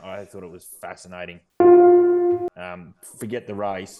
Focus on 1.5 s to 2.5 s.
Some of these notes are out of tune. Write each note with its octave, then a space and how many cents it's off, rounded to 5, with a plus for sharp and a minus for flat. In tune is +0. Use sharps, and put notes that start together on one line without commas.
F4 +15